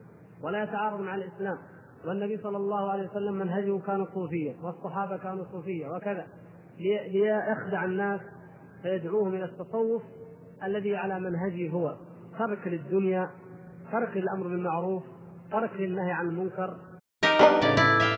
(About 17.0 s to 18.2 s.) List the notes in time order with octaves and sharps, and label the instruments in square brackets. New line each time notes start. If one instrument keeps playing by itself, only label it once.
[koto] D#4 G4 A#4
[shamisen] G3 D4 D#4 [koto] B3
[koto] A2 C#3 D5
E4 D5
E5 F5 G5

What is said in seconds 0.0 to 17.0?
ولا يتعارض مع الإسلام. والنبي صلى الله عليه وسلم منهجه كان صوفيا والصحابة كانوا صوفية وكذا. ليخدع الناس فيدعوهم إلى التصوف الذي على منهجه هو. ترك للدنيا ترك للأمر بالمعروف ترك للنهي عن المنكر